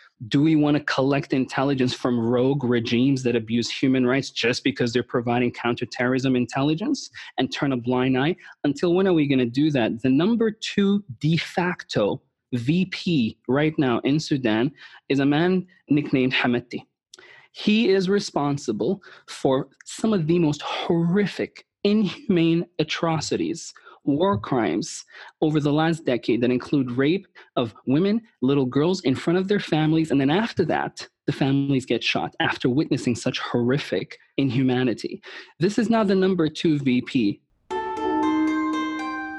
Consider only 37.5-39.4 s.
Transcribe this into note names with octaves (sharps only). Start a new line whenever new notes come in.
F#4 A4
D#4 A4
F#4
D#4
D#4 C5
C5
C5
G5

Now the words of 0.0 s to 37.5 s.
Do we want to collect intelligence from rogue regimes that abuse human rights just because they're providing counterterrorism intelligence and turn a blind eye? Until when are we going to do that? The number two de facto VP right now in Sudan is a man nicknamed Hemedti. He is responsible for some of the most horrific, inhumane atrocities war crimes over the last decade that include rape of women, little girls in front of their families, and then after that, the families get shot after witnessing such horrific inhumanity. This is now the number two VP.